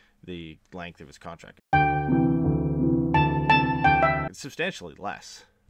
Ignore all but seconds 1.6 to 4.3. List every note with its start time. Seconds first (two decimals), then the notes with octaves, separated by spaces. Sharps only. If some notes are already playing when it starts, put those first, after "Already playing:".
1.73 D2 G5
2.08 C3 E3
2.44 D2
2.79 C3 E3
3.14 D2 A5
3.49 C3 E3 A5
3.84 D2 G5
4.03 E5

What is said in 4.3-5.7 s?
It's substantially less,